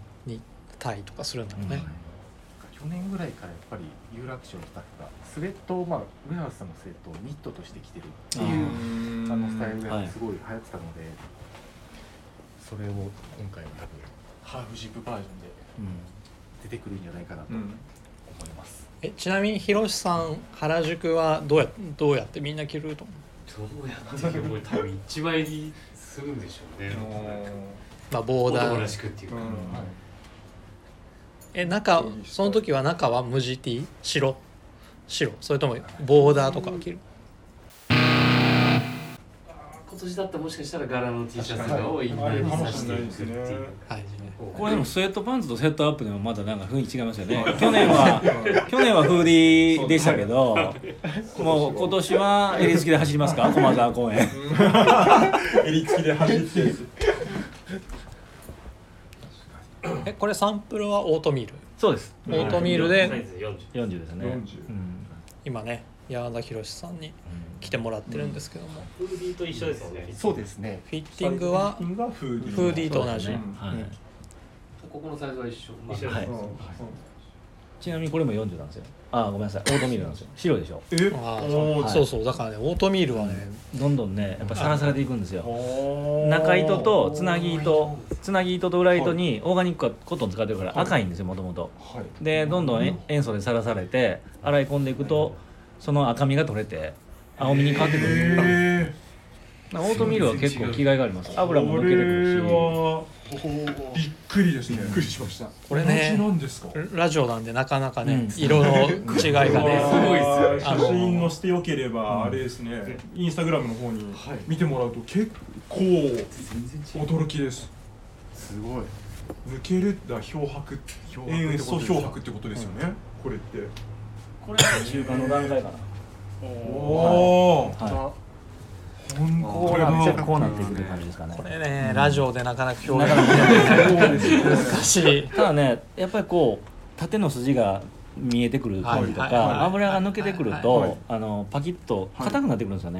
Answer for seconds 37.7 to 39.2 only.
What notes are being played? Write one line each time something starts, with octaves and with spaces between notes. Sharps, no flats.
B2 D#3